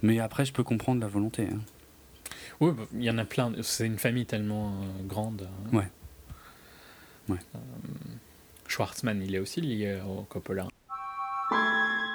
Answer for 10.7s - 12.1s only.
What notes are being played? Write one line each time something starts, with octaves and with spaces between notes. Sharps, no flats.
G5 C#6 E6
A3 B5 C6 G#6 A6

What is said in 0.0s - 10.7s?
Mais après, je peux comprendre la volonté. Hein. Oui, bah, il y en a plein. C'est une famille tellement grande. Hein. Ouais. Ouais. Schwartzman, il est aussi lié au Coppola.